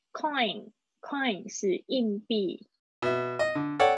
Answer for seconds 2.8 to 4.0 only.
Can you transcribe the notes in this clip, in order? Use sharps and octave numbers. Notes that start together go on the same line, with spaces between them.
B2 E5
D#5
D3
A4 C#5 D5 F#5 G5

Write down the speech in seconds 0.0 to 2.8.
coin，coin 是硬币。